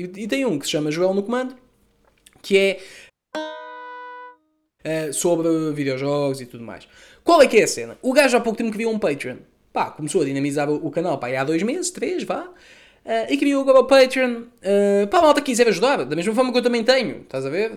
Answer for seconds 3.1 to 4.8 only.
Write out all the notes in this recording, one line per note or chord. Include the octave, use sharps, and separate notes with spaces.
D#4 B4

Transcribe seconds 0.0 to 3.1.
E, e, tem um que se chama Joel no Comando, que é